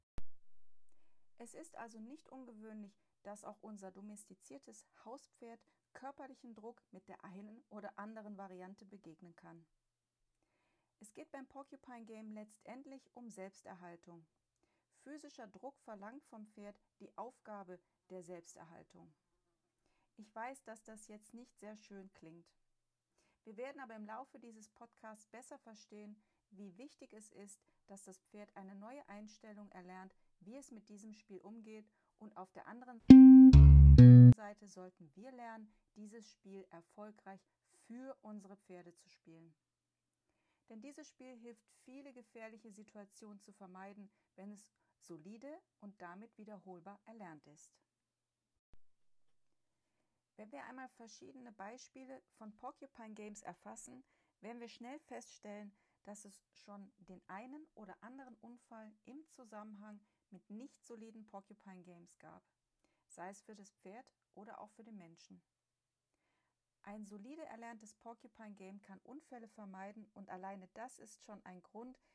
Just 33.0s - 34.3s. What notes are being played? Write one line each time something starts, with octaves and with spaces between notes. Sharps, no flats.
C4
C#2
B2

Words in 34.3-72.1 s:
Seite sollten wir lernen, dieses Spiel erfolgreich für unsere Pferde zu spielen. Denn dieses Spiel hilft, viele gefährliche Situationen zu vermeiden, wenn es solide und damit wiederholbar erlernt ist. Wenn wir einmal verschiedene Beispiele von Porcupine Games erfassen, werden wir schnell feststellen, dass es schon den einen oder anderen Unfall im Zusammenhang mit nicht soliden Porcupine Games gab, sei es für das Pferd oder auch für den Menschen. Ein solide erlerntes Porcupine Game kann Unfälle vermeiden und alleine das ist schon ein Grund,